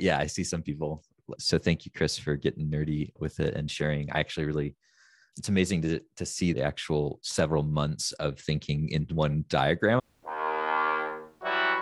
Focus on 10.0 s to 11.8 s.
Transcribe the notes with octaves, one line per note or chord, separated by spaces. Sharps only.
D#2
E3 F#3 G3 E4 F#4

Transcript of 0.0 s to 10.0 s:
Yeah, I see some people. So thank you, Chris, for getting nerdy with it and sharing. I actually really it's amazing to to see the actual several months of thinking in one diagram.